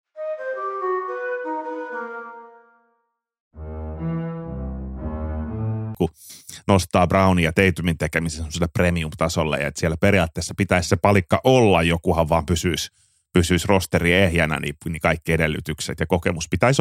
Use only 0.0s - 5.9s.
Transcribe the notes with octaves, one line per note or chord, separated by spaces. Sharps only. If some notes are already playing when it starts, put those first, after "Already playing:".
D#5
C5
G4
F#4
B4
D#4
B4
A#3
D#2
E3
C2
D#2
A2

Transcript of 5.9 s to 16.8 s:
kuin nostaa Brownin ja Tatumin tekemisen semmoiselle premium-tasolle, ja että siellä periaatteessa pitäisi se palikka olla, jokuhan vaan pysyisi, pysyisi rosteri ehjänä, niin, niin kaikki edellytykset ja kokemus pitäisi